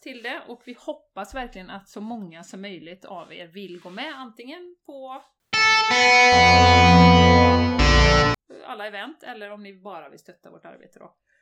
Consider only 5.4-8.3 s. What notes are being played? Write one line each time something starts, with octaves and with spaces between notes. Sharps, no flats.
A4
B3
F2
A#1 D3